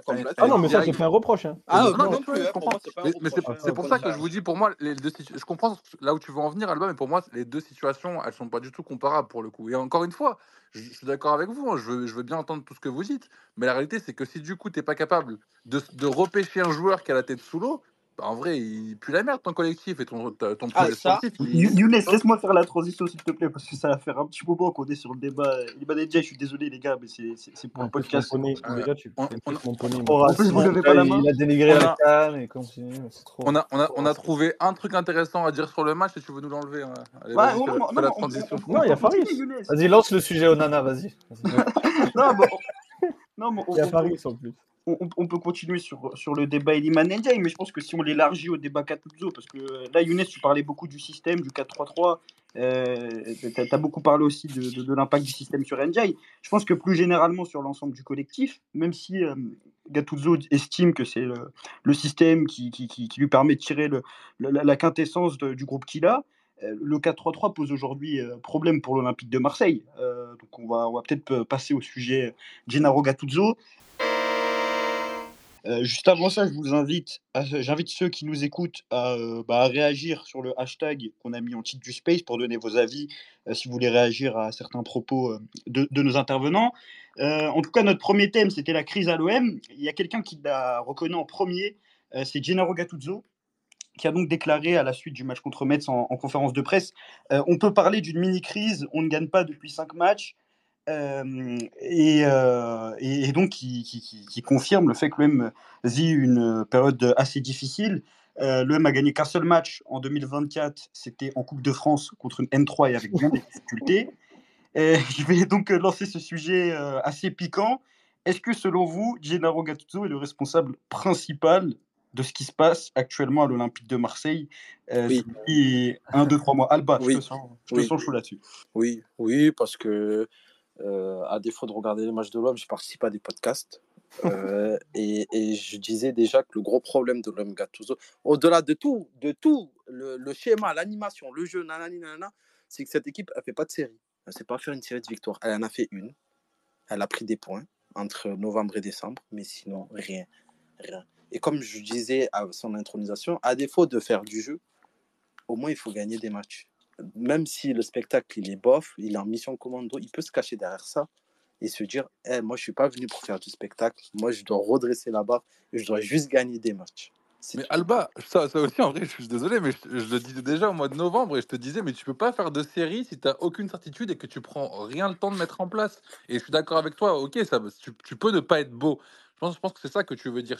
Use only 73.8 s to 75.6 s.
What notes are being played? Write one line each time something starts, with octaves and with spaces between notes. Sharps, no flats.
A#3 D#4 E4 A#4 C5 D5